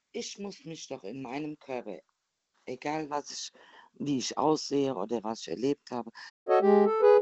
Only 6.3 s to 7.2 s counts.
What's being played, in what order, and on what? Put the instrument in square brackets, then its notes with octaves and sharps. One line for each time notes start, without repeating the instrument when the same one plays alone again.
[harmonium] F#4 A4 C#5 D#5
G#3 G4
A4
G#4 B4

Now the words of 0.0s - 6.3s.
Ich muss mich doch in meinem Körper, egal was ich, wie ich aussehe oder was ich erlebt habe,